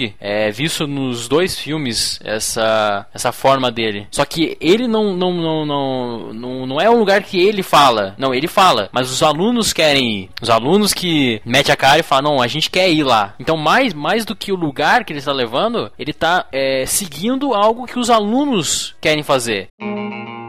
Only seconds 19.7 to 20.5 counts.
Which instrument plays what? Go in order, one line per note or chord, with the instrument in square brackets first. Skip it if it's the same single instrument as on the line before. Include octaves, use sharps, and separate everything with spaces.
[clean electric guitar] A#2 [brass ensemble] G#3
[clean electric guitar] A#2
A#2
A#2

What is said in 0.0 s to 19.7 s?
É visto nos dois filmes essa, essa forma dele. Só que ele não, não, não, não, não, não é um lugar que ele fala. Não, ele fala, mas os alunos querem ir. Os alunos que mete a cara e falam, não, a gente quer ir lá. Então, mais, mais do que o lugar que ele está levando, ele está é, seguindo algo que os alunos querem fazer.